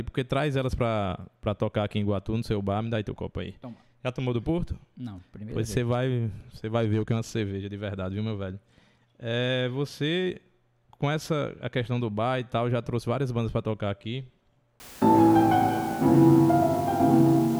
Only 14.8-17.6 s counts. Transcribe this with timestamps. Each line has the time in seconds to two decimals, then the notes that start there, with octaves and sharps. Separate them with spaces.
15.02 A1 A2 E3 A5
15.19 G#5
15.35 G5
15.51 F#5
16.00 G1 F2 C#3 E3
16.49 F5
16.62 E5
16.87 G5
16.99 D#2 C#3 E3 F5